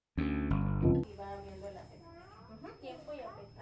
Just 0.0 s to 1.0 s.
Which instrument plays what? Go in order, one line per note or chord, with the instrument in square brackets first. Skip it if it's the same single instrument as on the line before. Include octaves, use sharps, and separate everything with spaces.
[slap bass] D2 [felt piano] C#4
[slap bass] G1
[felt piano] C#2 F3 C4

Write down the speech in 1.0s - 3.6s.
y va viendo la gente. Tiempo y apetito.